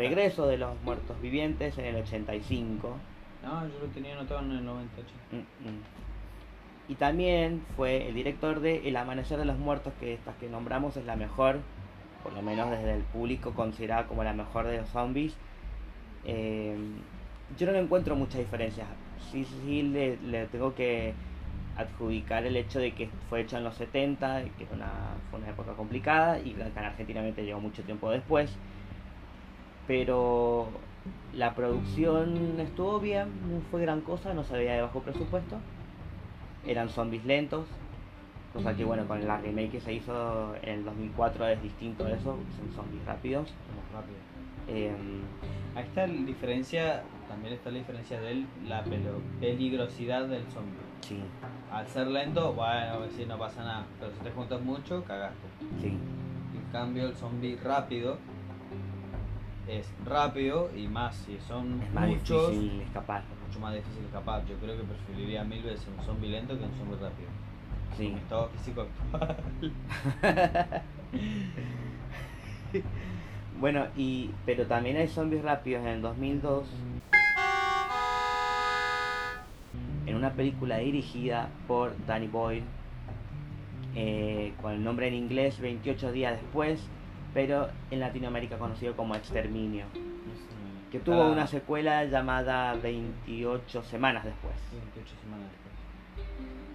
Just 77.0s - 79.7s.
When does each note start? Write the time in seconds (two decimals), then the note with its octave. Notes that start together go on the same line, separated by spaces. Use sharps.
77.13 G#5 G#6 C7
77.36 F#4 G4
77.89 B3 G#4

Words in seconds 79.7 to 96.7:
en una película dirigida por Danny Boyle eh, con el nombre en inglés 28 días después, pero en Latinoamérica conocido como Exterminio, que tuvo Ah, una secuela llamada 28 semanas después. 28 semanas después.